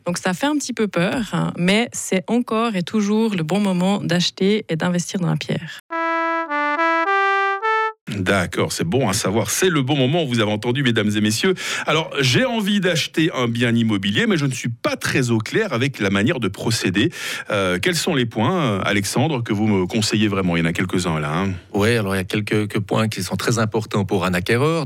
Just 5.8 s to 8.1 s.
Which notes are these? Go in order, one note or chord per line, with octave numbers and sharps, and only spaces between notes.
E4
D4
E4
G4
A4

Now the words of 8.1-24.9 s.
D'accord, c'est bon à savoir. C'est le bon moment, vous avez entendu, mesdames et messieurs. Alors, j'ai envie d'acheter un bien immobilier, mais je ne suis pas très au clair avec la manière de procéder. Quels sont les points, euh, Alexandre, que vous me conseillez vraiment Il y en a quelques-uns là. hein. Oui, alors il y a quelques, points qui sont très importants pour un acquéreur.